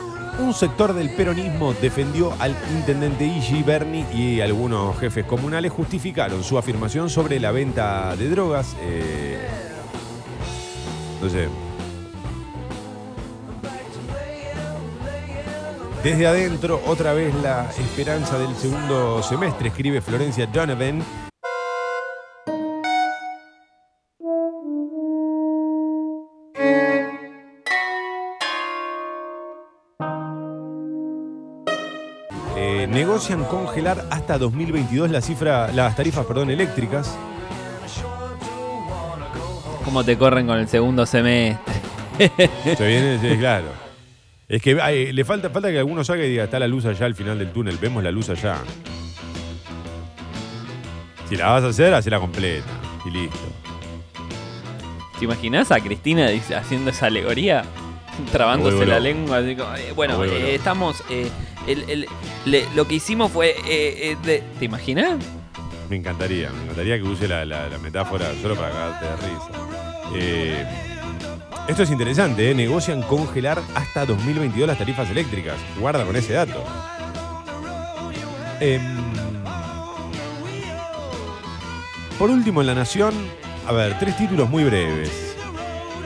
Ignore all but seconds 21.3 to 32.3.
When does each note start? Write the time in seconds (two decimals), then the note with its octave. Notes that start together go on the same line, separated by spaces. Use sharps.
21.44 B4 C5 F5
22.47 D#4
22.84 F#5
24.23 E4
24.61 D4
24.91 D#4
26.57 D3 C#4
27.66 F#4 B5
28.41 D#4 F4 C#5
30.00 D#3 C4 D#4
31.67 D#5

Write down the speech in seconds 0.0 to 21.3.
Un sector del peronismo defendió al intendente Igi Berni y algunos jefes comunales justificaron su afirmación sobre la venta de drogas. eh, no sé. Desde adentro, otra vez la esperanza del segundo semestre, escribe Florencia Donovan.